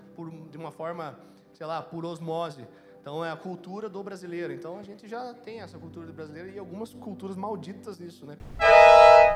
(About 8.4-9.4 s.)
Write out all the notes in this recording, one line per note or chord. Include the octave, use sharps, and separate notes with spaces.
A#4 B4 D#5 E5 G#5